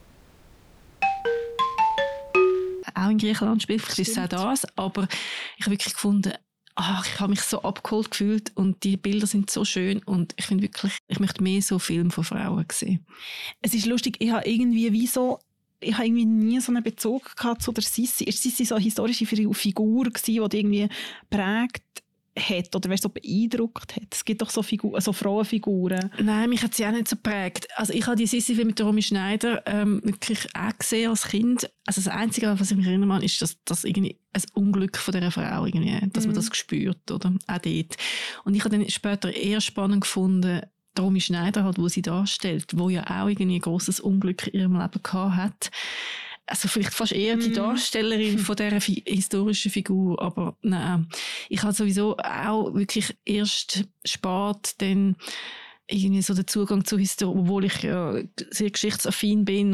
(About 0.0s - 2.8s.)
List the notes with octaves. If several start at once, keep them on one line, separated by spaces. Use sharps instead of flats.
G5
A#4
C6
A5
C#5
F#4